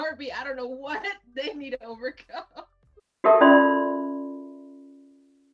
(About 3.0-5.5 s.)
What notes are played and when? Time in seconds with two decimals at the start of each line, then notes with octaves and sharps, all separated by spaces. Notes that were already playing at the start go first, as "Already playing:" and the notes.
3.24 F#4 G4 A4 A#4 E5 A5
3.41 C#4 F4 D5 E5 B5 C6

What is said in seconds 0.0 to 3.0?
Darby. I don't know what they need to overcome.